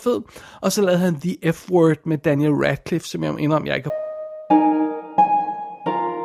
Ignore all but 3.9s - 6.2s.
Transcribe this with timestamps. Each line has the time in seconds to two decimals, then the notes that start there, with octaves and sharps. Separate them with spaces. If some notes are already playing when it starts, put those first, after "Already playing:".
Already playing: D#5
4.50 D#4 A#4 G#5
5.18 G#5
5.86 F4 A#4 A#5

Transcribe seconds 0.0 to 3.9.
fed, og så lavede han The F-Word med Daniel Radcliffe, som jeg indrømmer, jeg ikke har